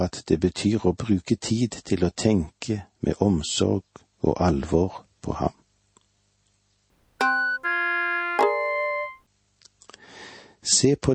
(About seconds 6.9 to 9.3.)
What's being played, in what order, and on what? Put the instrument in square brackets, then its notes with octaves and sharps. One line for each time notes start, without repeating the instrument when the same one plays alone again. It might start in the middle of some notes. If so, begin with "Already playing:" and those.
[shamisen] C4 [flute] F#6
[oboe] F4 [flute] G#6
[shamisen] G#4 A#4 G#5 [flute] D5 [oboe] C6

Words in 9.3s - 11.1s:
Se på